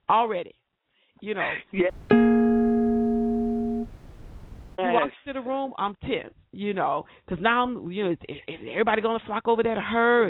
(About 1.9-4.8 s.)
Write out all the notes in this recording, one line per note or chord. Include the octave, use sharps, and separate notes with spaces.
A#3 G#4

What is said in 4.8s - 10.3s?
you walk into the room, I'm tense. You know, because now I'm, you know, is, is everybody going to flock over there to her?